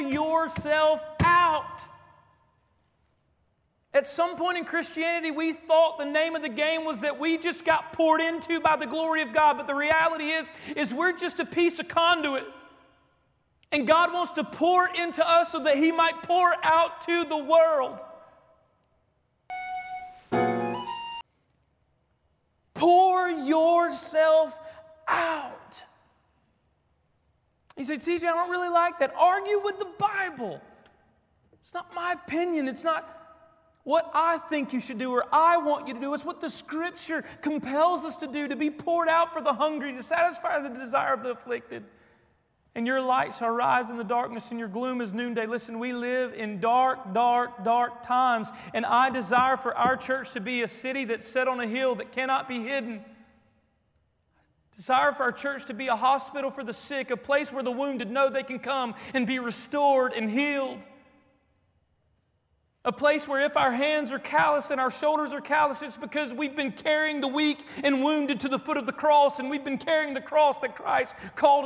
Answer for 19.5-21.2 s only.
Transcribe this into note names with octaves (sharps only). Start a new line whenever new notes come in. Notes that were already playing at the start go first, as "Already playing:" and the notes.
Already playing: F#5
A#2 F#3 B3 F4 G#4 F#5
G#5
B5
A#5